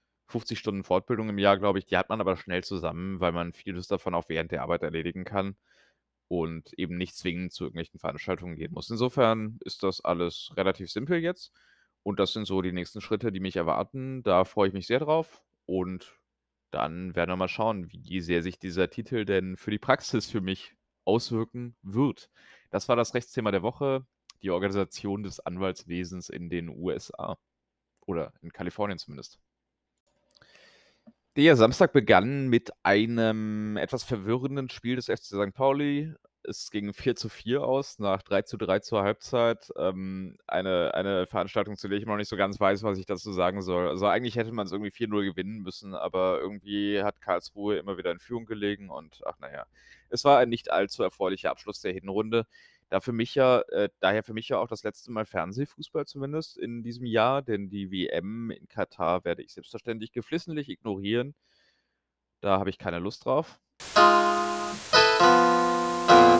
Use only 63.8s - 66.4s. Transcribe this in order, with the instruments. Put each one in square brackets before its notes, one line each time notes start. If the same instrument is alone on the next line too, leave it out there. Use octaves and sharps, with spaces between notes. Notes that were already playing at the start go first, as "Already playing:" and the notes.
[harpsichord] G#3 D#4 F4
E4 A4 B4 D#5
F3 B3
F2 A#2 A#3 B3